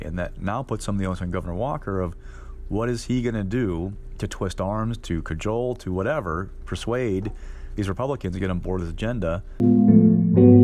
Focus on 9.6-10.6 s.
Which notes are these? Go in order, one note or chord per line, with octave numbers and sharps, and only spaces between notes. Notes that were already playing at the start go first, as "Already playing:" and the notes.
Already playing: A2 G#3 B3 F4
A2 F3 A3
G#2 F#3 B3 F#4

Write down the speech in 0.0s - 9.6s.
And that now puts some of the onus on Governor Walker of what is he going to do to twist arms, to cajole, to whatever, persuade these Republicans to get on board with his agenda